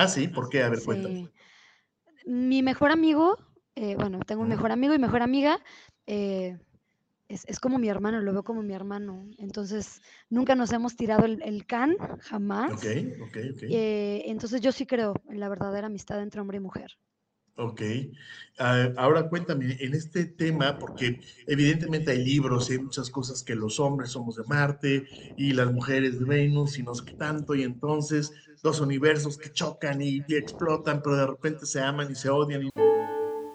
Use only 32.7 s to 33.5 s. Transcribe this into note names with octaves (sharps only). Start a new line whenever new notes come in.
D4 A4 G#5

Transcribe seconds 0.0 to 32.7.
Ah, sí, ¿por qué? A ver, cuéntame. Mi mejor amigo, eh, bueno, tengo un mejor amigo y mejor amiga, eh, es, es como mi hermano, lo veo como mi hermano. Entonces, nunca nos hemos tirado el, el can, jamás. Ok, ok, ok. Eh, entonces, yo sí creo en la verdadera amistad entre hombre y mujer. Ok. Ah, ahora cuéntame, en este tema, porque evidentemente hay libros y hay muchas cosas que los hombres somos de Marte y las mujeres de Venus y no sé qué tanto, y entonces dos universos que chocan y, explotan, pero de repente se aman y se odian y